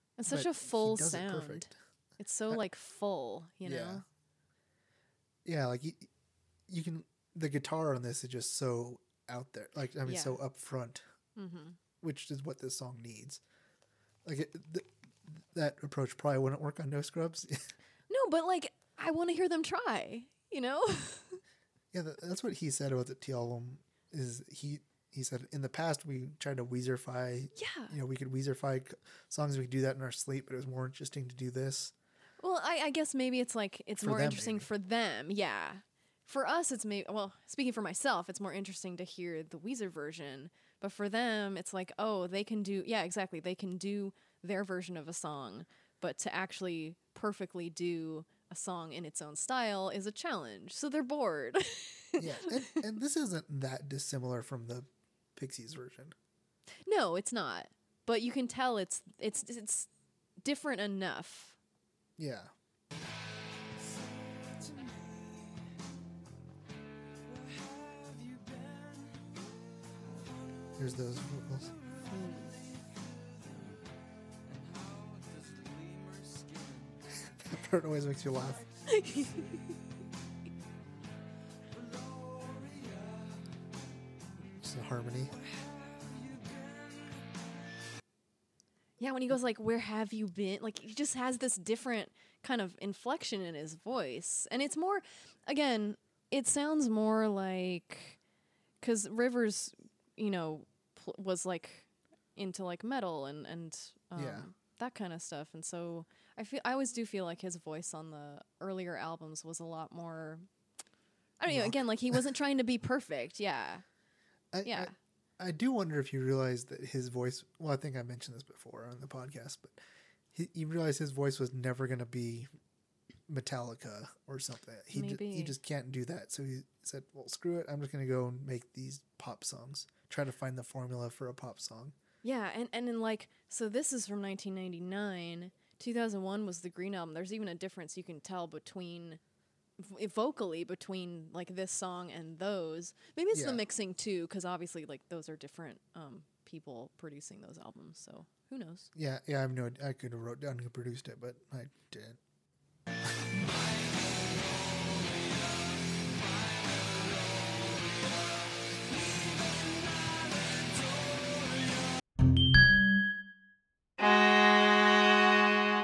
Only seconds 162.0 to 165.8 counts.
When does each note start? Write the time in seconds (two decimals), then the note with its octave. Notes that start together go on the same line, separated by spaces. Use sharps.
162.19 F2 C3
162.37 G7
162.54 G3 G#6
164.01 G#3 F#4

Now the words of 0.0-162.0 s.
It's such a full does it sound. It's so like full, you know. Yeah. Yeah, like you, you can the guitar on this is just so out there. Like I mean, Yeah. so upfront, mm-hmm. which is what this song needs. Like it, th- that approach probably wouldn't work on No Scrubs. No, but like I want to hear them try. You know? yeah, that, that's what he said about the Teal album. Is he he said in the past we tried to Weezerfy. Yeah. You know, we could Weezerfy songs. We could do that in our sleep, but it was more interesting to do this. well, I, I guess maybe it's like it's For more them, interesting maybe. for them. Yeah. For us, it's maybe well. Speaking for myself, it's more interesting to hear the Weezer version. But for them, it's like, oh, they can do. Yeah, exactly. They can do their version of a song, but to actually perfectly do a song in its own style is a challenge. So they're bored. Yeah, and, and this isn't that dissimilar from the Pixies version. no, it's not. But you can tell it's it's it's different enough. Yeah. Here's those vocals. that part always makes you laugh. harmony. Yeah, when he goes like, "Where have you been?" Like he just has this different kind of inflection in his voice, and it's more, again, it sounds more like, because Rivers, you know, pl- was like into like metal and and um, Yeah. that kind of stuff, and so I feel I always do feel like his voice on the earlier albums was a lot more. I don't know. Again, like he wasn't trying to be perfect. Yeah, I, yeah. I, I do wonder if you realize that his voice. Well, I think I mentioned this before on the podcast, but he, you realize his voice was never going to be Metallica or something. He ju- he just can't do that. So he said, "Well, screw it. I'm just going to go and make these pop songs. Try to find the formula for a pop song." Yeah, and and in like so this is from 1999. 2001 was the Green album. There's even a difference you can tell between vocally between like this song and those. Maybe it's Yeah. the mixing too cuz obviously like those are different um people producing those albums. So, who knows? Yeah, yeah. I have no. I could have wrote down who produced it, but I didn't.